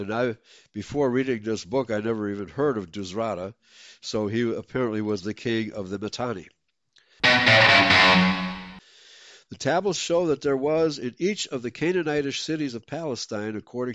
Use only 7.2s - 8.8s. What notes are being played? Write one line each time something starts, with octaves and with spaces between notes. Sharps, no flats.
B2
A2
G2
F#2